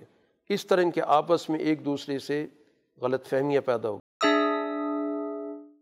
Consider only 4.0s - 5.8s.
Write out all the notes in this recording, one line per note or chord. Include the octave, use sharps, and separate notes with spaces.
D4 G#4 E5 D#6 E6